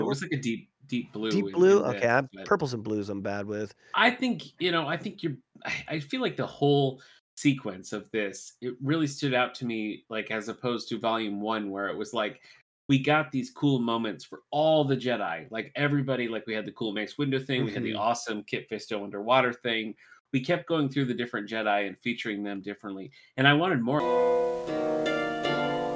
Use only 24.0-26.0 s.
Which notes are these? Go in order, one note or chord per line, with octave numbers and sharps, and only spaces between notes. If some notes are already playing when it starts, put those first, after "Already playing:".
Already playing: F3 B3 B4 D#5
D#3 F#3 A#3
D5 F5
D3 F3 B3 D5 F5